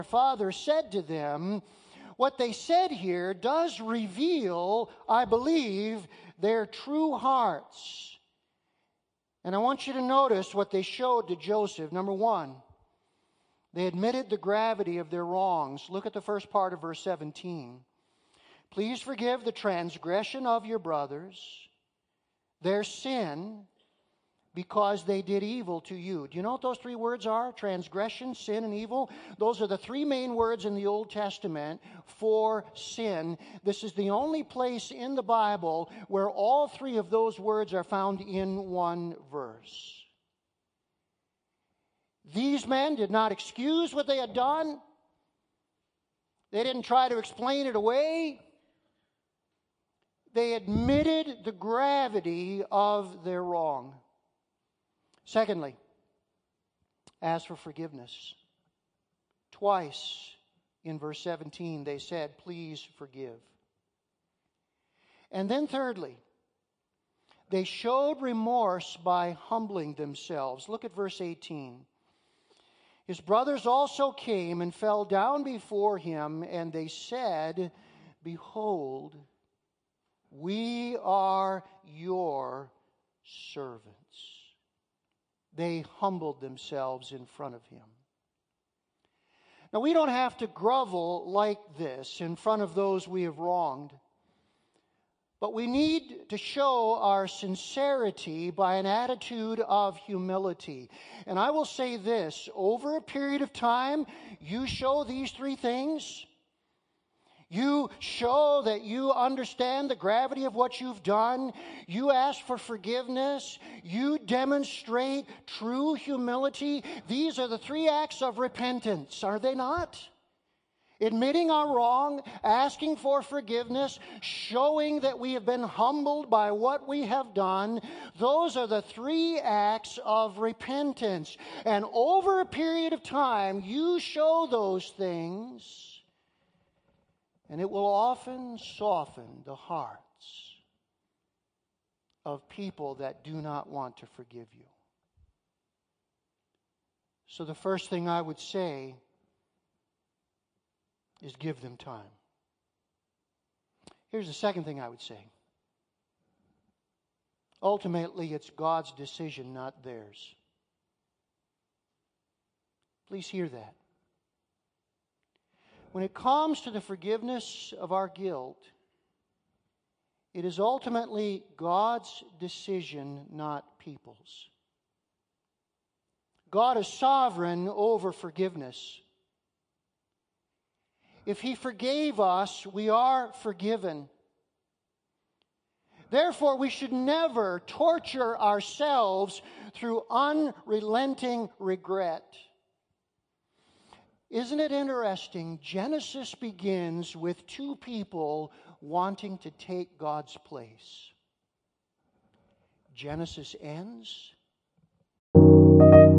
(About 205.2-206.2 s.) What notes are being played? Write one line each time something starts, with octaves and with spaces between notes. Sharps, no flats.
F#2 D#3
D#5
D#5